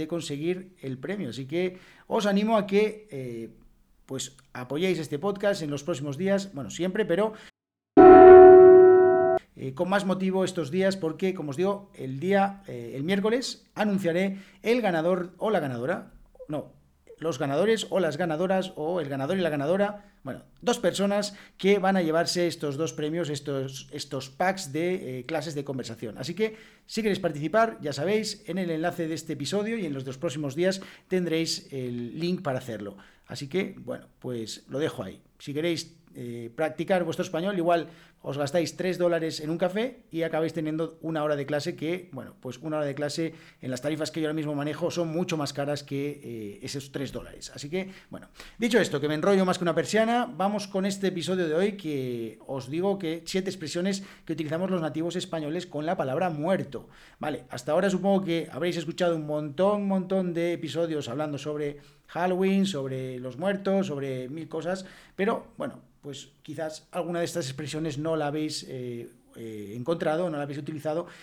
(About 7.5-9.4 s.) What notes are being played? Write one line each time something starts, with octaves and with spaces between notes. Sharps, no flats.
E4 F#4